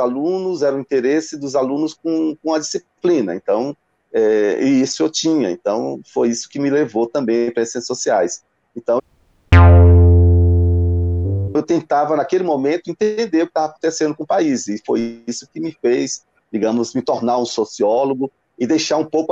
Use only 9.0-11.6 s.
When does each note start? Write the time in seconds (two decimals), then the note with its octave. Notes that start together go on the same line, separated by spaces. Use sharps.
9.52 F2
11.25 G2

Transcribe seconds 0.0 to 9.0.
alunos era o interesse dos alunos com, com a disciplina. Então, é, e isso eu tinha. Então, foi isso que me levou também para as ciências sociais. Então,